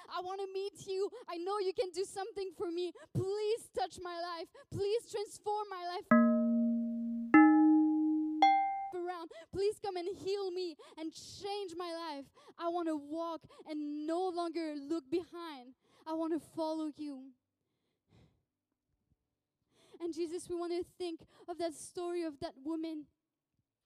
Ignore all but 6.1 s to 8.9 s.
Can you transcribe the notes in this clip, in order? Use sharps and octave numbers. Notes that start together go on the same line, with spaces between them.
A#3
D#4
G5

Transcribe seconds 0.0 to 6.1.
I want to meet you. I know you can do something for me. Please touch my life. Please transform my life